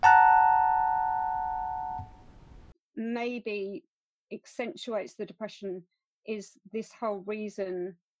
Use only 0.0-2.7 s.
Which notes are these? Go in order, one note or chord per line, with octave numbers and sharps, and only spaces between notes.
F#5 A5 A#5 F#6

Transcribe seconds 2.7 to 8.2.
maybe accentuates the depression is this whole reason